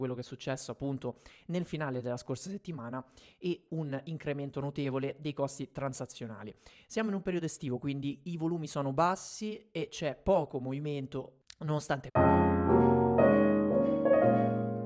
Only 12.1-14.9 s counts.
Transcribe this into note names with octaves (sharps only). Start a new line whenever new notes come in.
F2 C#3 F3 G#3 D#5
C3 F#3 A#3 F4
D#3 G#3 C#4 D#5
D#3 A#3 C#4 F4
C#5
D#5
A#2 G#3 C#4 F4 F5